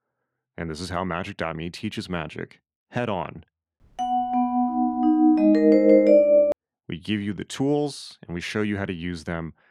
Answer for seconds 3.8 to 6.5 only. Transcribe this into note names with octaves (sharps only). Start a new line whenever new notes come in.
B3 F#5
B3
D#4
D#4
G#3 D#5
A#4
E4 C5
C5
D4 D5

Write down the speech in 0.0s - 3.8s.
And this is how Magick.me teaches magic head on.